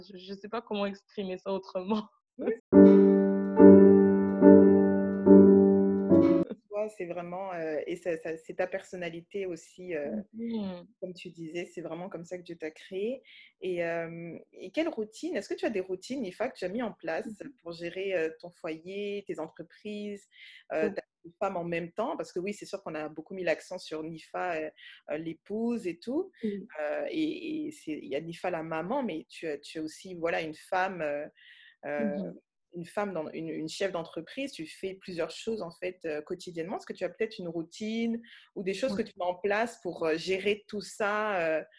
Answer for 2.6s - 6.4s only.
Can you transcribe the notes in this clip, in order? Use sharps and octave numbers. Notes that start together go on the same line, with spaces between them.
G3 D4 A4
G3 D4 A4
G3 D4 A4
G3 D4 A4
F3 C#4 E4